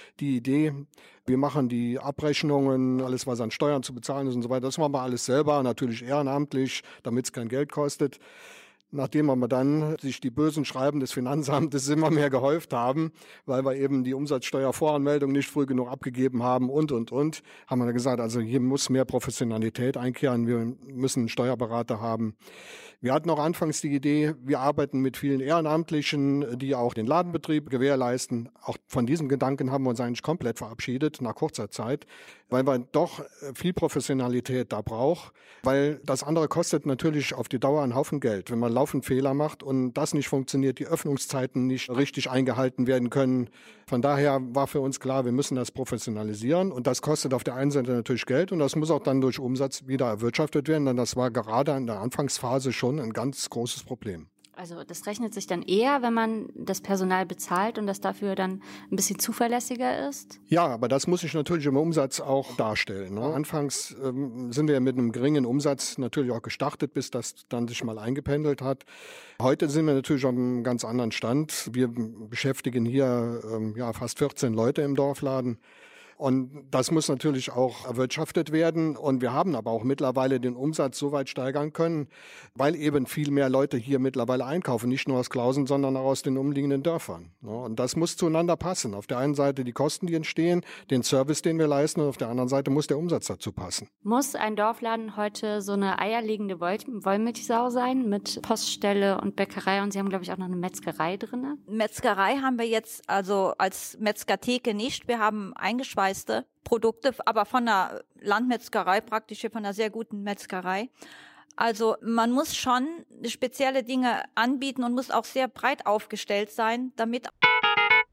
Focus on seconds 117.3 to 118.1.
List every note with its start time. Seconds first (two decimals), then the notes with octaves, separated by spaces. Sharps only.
117.43 A4 B4
117.63 G#4 A#4
117.77 G#4 A#4
117.90 A4 B4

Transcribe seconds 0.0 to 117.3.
die Idee, wir machen die Abrechnungen, alles was an Steuern zu bezahlen ist und so weiter. Das machen wir alles selber, natürlich ehrenamtlich, damit es kein Geld kostet nachdem aber dann sich die bösen Schreiben des Finanzamtes immer mehr gehäuft haben, weil wir eben die Umsatzsteuervoranmeldung nicht früh genug abgegeben haben und, und, und, haben wir gesagt, also hier muss mehr Professionalität einkehren, wir müssen einen Steuerberater haben. Wir hatten auch anfangs die Idee, wir arbeiten mit vielen Ehrenamtlichen, die auch den Ladenbetrieb gewährleisten. Auch von diesem Gedanken haben wir uns eigentlich komplett verabschiedet nach kurzer Zeit, weil man doch viel Professionalität da braucht, weil das andere kostet natürlich auf die Dauer einen Haufen Geld. Wenn man laufend Fehler macht und das nicht funktioniert, die Öffnungszeiten nicht richtig eingehalten werden können. Von daher war für uns klar, wir müssen das professionalisieren und das kostet auf der einen Seite natürlich Geld und das muss auch dann durch Umsatz wieder erwirtschaftet werden, denn das war gerade in der Anfangsphase schon ein ganz großes Problem. Also das rechnet sich dann eher, wenn man das Personal bezahlt und das dafür dann ein bisschen zuverlässiger ist? Ja, aber das muss ich natürlich im Umsatz auch darstellen. Ne? Anfangs ähm, sind wir mit einem geringen Umsatz natürlich auch gestartet, bis das dann sich mal eingependelt hat. Heute sind wir natürlich auf einem ganz anderen Stand. Wir beschäftigen hier ähm, ja fast 14 Leute im Dorfladen. Und das muss natürlich auch erwirtschaftet werden. Und wir haben aber auch mittlerweile den Umsatz so weit steigern können, weil eben viel mehr Leute hier mittlerweile einkaufen, nicht nur aus Klausen, sondern auch aus den umliegenden Dörfern. Und das muss zueinander passen. Auf der einen Seite die Kosten, die entstehen, den Service, den wir leisten, und auf der anderen Seite muss der Umsatz dazu passen. Muss ein Dorfladen heute so eine eierlegende Wollmilchsau sein mit Poststelle und Bäckerei? Und Sie haben, glaube ich, auch noch eine Metzgerei drinne. Metzgerei haben wir jetzt also als Metzgertheke nicht. Wir haben eingeschweißt eingeschweißte Produkte, aber von einer Landmetzgerei, praktisch von einer sehr guten Metzgerei. Also man muss schon spezielle Dinge anbieten und muss auch sehr breit aufgestellt sein, damit